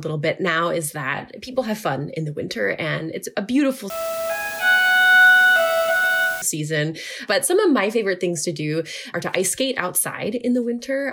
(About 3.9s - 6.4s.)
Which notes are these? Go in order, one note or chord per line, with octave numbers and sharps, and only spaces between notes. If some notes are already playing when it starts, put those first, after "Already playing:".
Already playing: E5
G#5
F#5
E5
F#5